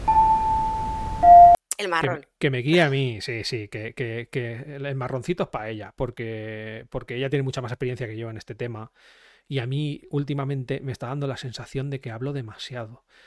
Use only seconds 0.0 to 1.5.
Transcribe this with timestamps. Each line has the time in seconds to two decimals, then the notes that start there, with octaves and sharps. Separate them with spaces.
0.08 A5
1.23 F5